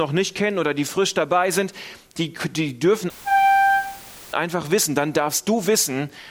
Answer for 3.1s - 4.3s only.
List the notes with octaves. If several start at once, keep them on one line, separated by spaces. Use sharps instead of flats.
G5